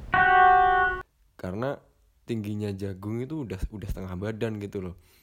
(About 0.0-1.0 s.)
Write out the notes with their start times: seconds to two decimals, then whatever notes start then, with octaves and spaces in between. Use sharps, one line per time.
0.14 F#4 G4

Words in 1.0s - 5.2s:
Karena tingginya jagung itu udah udah setengah badan gitu loh.